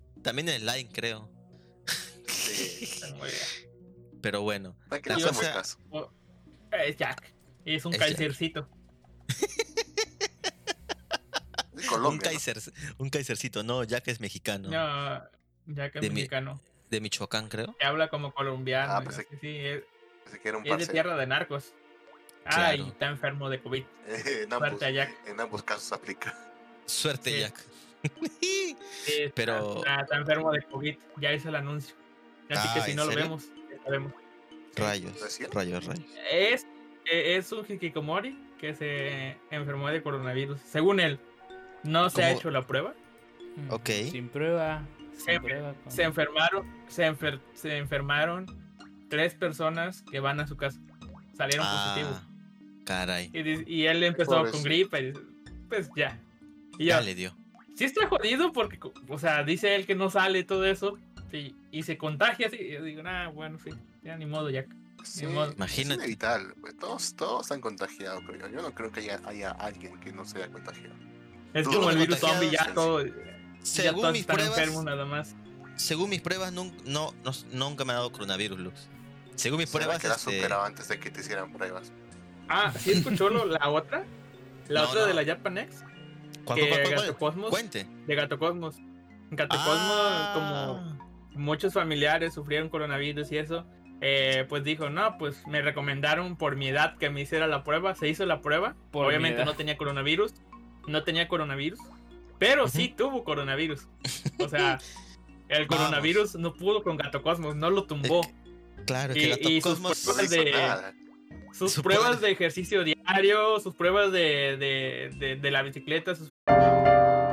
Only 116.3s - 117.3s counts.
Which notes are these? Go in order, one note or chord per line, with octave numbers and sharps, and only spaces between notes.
F1 E2 C3 D5 F5
D5 F5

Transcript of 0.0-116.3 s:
también en el line, creo. Sí. Pero bueno, No que La cosa- caso. Es Jack. Es un Es. De un, Colombia. ¿no? Kaiser, un Kaisercito, no, Jack es mexicano. No, Jack es De mi- mexicano. De Michoacán, creo. Que habla como colombiano. Ah, y sí, es, Pensé que era un es de tierra de narcos. Ay, Claro. está enfermo de COVID. Eh, en, ambos, Suerte a Jack. en ambos casos aplica. Suerte, Sí. Jack. Sí, está- Pero- Está, está enfermo de COVID. Ya hizo el anuncio. Así Ah, que si ¿en no lo vemos, ya sabemos. rayos, rayos, rayos. Es, eh, es un hikikomori que se enfermó de coronavirus. Según él, no se ha hecho la prueba. Ok. Sin prueba. Se- prueba. Se enfermaron, se, enfer- se enfermaron tres personas que van a su casa. Salieron positivos. Ah, caray. Y, y él empezó con gripa y pues ya. Y Ya yo, le dio. sí está jodido porque, o sea, dice él que no sale y todo eso. Y, y se contagia así. Y yo digo, ah, bueno, sí, ya ni modo, ya. Sí, modo. Es Imagínate. inevitable. pues, Todos, todos están contagiados, pero yo, yo no creo que haya, haya alguien que no se haya contagiado. Es como el virus zombie, ya todo. ya Según mis pruebas, enfermos nada más. según mis pruebas, nun- no, no- nunca me ha dado coronavirus, Lux. Según mis pruebas, que la este, superado antes de que te hicieran pruebas. Ah, ¿sí escuchó lo- la otra? La No, otra no. de la Japanex. ¿cuál, que cuál, cuál, cuál? Gato Cosmos. Cuente. De Gato Cosmos. Gato Ah, Cosmos, como muchos familiares sufrieron coronavirus y eso, eh, pues dijo, no, pues me recomendaron por mi edad que me hiciera la prueba. Se hizo la prueba. Por Obviamente no tenía coronavirus. No tenía coronavirus. Pero sí tuvo coronavirus. O sea, el Vamos. coronavirus no pudo con Gato Cosmos, no lo tumbó. Claro, Y- que Gato y sus. No pruebas de- nada. Sus Su pruebas de ejercicio diario, sus pruebas de, de, de- de la bicicleta, sus